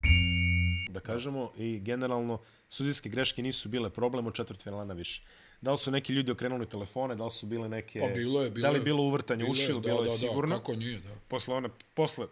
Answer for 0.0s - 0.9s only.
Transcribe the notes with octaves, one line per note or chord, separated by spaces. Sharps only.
F2 C#7 D7 F7